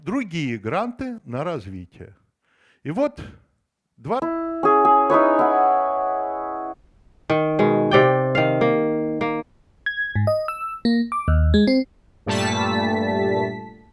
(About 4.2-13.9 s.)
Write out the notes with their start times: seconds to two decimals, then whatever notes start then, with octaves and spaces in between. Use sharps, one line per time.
4.22 E4
4.63 C#4 G#4
4.85 G#4
5.10 D#4 E4 B4 C#5
5.39 E4 F#5
7.30 D#3
7.59 B2 G#3
7.91 C3 D5 G5
8.35 D#3 F5
8.61 A#3
9.21 A#3
9.86 G#6
10.16 G#2
10.27 D#5
10.48 E6
10.85 A#3
11.12 D6
11.28 D#2
11.54 G#3
11.67 C4
12.26 G2 A#2 G3 A3 A5 B6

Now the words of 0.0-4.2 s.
другие гранты на развитие. И вот два